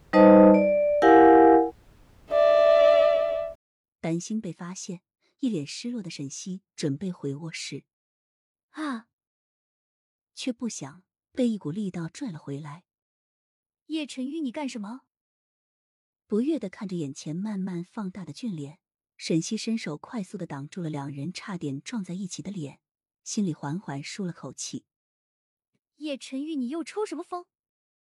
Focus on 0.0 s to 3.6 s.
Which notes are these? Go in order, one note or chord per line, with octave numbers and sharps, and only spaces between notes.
G3 D#4 B4 C5 D#5 A5
D5
E4 G4 A#4 F5 F#5 G#5
D5 E5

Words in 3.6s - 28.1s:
担心被发现，一脸失落的沈西准备回卧室，啊，却不想被一股力道拽了回来。叶晨玉，你干什么？不悦的看着眼前慢慢放大的俊脸，沈西伸手快速的挡住了两人差点撞在一起的脸，心里缓缓舒了口气。叶晨玉，你又抽什么风？